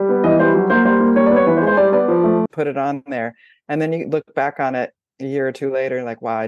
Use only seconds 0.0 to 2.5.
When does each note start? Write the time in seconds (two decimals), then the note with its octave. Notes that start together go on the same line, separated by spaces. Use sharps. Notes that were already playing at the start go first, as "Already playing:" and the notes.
Already playing: G3
0.09 B3
0.24 E3 D#5
0.39 G3 C5
0.54 F#3
0.70 A#3 C5
0.85 G3 C5
1.00 A#3
1.16 G3 C#5
1.26 D5
1.31 B3
1.36 C#5
1.47 E3 B4
1.57 C5
1.62 G#3
1.67 C5
1.77 G3 D5
1.92 B3 D5
2.08 F3
2.23 A3